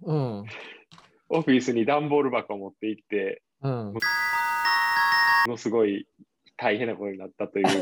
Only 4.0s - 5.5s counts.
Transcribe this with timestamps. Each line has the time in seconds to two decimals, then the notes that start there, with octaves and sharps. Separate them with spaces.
4.02 A#5 D#6 F#6 G#6 B6
4.33 A#5 D#6 F#6
4.65 A#5 C#6 E6 A#6
4.96 A#5 C#6 E6 G#6
5.12 A#6
5.28 A#5 C#6 G#6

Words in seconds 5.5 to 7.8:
のすごい大変なことになったという